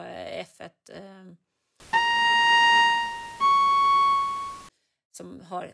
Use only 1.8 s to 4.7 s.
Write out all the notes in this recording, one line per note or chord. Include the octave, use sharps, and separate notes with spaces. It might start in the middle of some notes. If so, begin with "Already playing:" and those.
A#5
C#6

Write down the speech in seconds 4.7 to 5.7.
som har